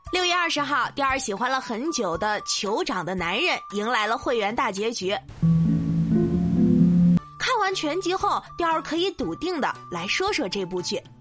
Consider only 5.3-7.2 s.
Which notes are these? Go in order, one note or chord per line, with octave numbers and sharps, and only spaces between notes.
E3
A3 C#4
E3
A3 C#4 F4
F3
G#3 B3
F3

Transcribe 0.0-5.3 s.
六月二十号，钓儿喜欢了很久的《酋长的男人》迎来了会员大结局。